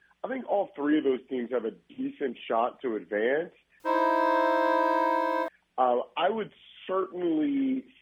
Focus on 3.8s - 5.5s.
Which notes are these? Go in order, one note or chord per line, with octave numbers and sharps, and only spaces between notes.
D#4 E4 C5